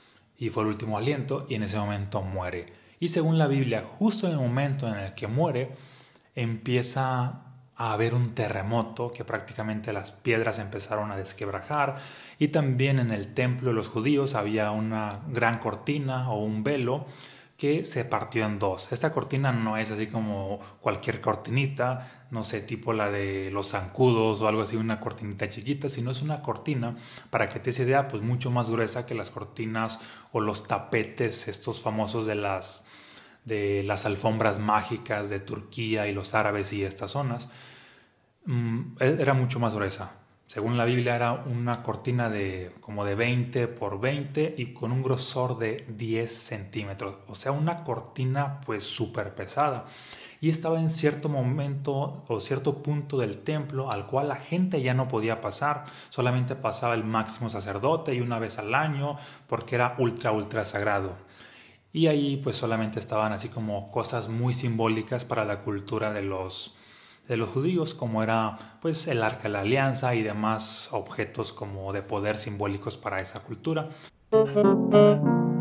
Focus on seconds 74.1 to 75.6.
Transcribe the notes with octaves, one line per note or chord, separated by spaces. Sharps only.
C#3 A3
G#3
F#3 G3 A3 C4
D3 G#3
F3 A#3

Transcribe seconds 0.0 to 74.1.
Y fue el último aliento y en ese momento muere. Y según la Biblia, justo en el momento en el que muere, empieza a haber un terremoto que prácticamente las piedras empezaron a desquebrajar y también en el templo de los judíos había una gran cortina o un velo que se partió en dos. Esta cortina no es así como cualquier cortinita, no sé, tipo la de los zancudos o algo así, una cortinita chiquita, sino es una cortina, para que te des idea, pues mucho más gruesa que las cortinas o los tapetes, estos famosos de las, de las alfombras mágicas de Turquía y los árabes y estas zonas. Mm, e-, era mucho más gruesa. Según la Biblia era una cortina de como de 20 por 20 y con un grosor de 10 centímetros. O sea, una cortina pues súper pesada. Y estaba en cierto momento o cierto punto del templo al cual la gente ya no podía pasar. Solamente pasaba el máximo sacerdote y una vez al año porque era ultra, ultra sagrado. Y ahí pues solamente estaban así como cosas muy simbólicas para la cultura de los de los judíos, como era pues el arca de la alianza y demás objetos como de poder simbólicos para esa cultura